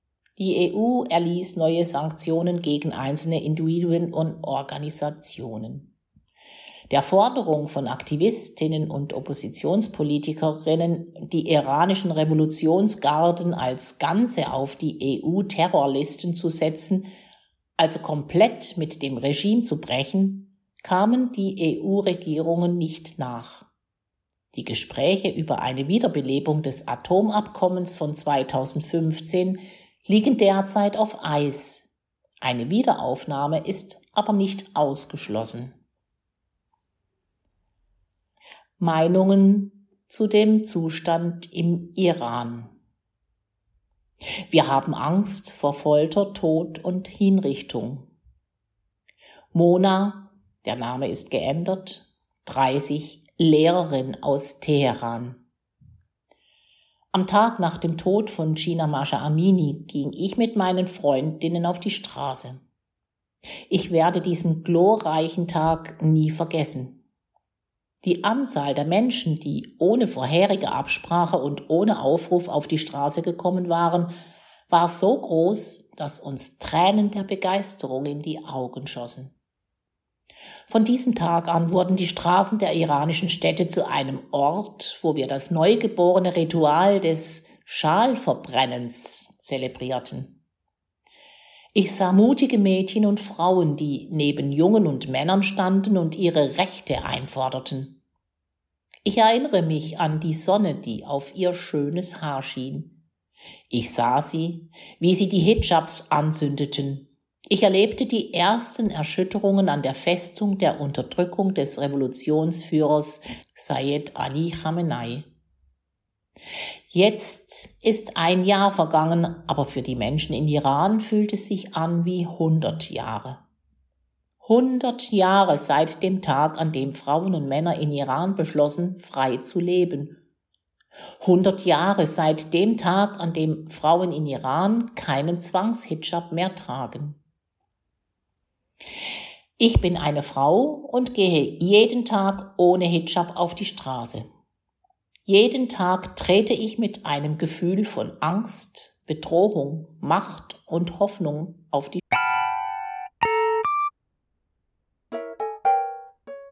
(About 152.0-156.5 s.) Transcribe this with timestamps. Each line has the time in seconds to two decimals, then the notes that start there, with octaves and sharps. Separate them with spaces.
152.12 F#5 G5 A5 B5 F6
153.23 A4 A#5
153.65 D6
155.12 E4 A#4 C#5 E5
155.40 A4 D#5 G#5
155.65 A#4 B4 C#5 G5
156.27 C#5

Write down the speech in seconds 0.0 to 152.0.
Die EU erließ neue Sanktionen gegen einzelne Individuen und Organisationen. Der Forderung von Aktivistinnen und Oppositionspolitikerinnen, die iranischen Revolutionsgarden als Ganze auf die EU-Terrorlisten zu setzen, also komplett mit dem Regime zu brechen, kamen die EU-Regierungen nicht nach. Die Gespräche über eine Wiederbelebung des Atomabkommens von 2015 liegen derzeit auf Eis. Eine Wiederaufnahme ist aber nicht ausgeschlossen. Meinungen zu dem Zustand im Iran. Wir haben Angst vor Folter, Tod und Hinrichtung. Mona der Name ist geändert, 30, Lehrerin aus Teheran. Am Tag nach dem Tod von Gina Masha Amini ging ich mit meinen Freundinnen auf die Straße. Ich werde diesen glorreichen Tag nie vergessen. Die Anzahl der Menschen, die ohne vorherige Absprache und ohne Aufruf auf die Straße gekommen waren, war so groß, dass uns Tränen der Begeisterung in die Augen schossen. Von diesem Tag an wurden die Straßen der iranischen Städte zu einem Ort, wo wir das neugeborene Ritual des Schalverbrennens zelebrierten. Ich sah mutige Mädchen und Frauen, die neben Jungen und Männern standen und ihre Rechte einforderten. Ich erinnere mich an die Sonne, die auf ihr schönes Haar schien. Ich sah sie, wie sie die Hijabs anzündeten, Ich erlebte die ersten Erschütterungen an der Festung der Unterdrückung des Revolutionsführers Sayed Ali Khamenei. Jetzt ist ein Jahr vergangen, aber für die Menschen in Iran fühlt es sich an wie 100 Jahre. 100 Jahre seit dem Tag, an dem Frauen und Männer in Iran beschlossen, frei zu leben. 100 Jahre seit dem Tag, an dem Frauen in Iran keinen Zwangshijab mehr tragen. Ich bin eine Frau und gehe jeden Tag ohne Hijab auf die Straße. Jeden Tag trete ich mit einem Gefühl von Angst, Bedrohung, Macht und Hoffnung auf die